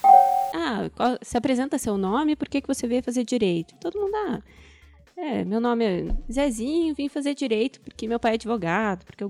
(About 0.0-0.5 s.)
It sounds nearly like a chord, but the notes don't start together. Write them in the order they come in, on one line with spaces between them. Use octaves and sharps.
G5 F#5 C#5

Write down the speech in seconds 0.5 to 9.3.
Ah, qual- se apresenta seu nome, por que, que você veio fazer direito? Todo mundo, ah. É, meu nome é Zezinho, vim fazer direito porque meu pai é advogado, porque eu